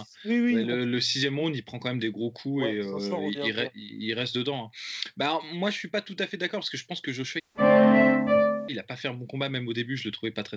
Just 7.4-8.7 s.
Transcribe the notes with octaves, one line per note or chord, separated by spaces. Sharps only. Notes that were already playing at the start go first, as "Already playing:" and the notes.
D3 A3 C4 D5
E5
D5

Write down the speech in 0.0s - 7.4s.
le, sixième round il prend quand même des gros coups, et euh, il reste dedans Hein. Bah, moi, je suis pas tout à fait d'accord parce que je pense que Joshua,